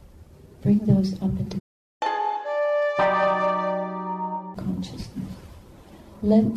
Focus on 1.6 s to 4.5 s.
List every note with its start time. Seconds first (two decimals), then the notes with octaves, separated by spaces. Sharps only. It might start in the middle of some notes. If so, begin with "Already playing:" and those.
2.02 G#4 A5
2.44 D5
2.99 F#3 D#4 G4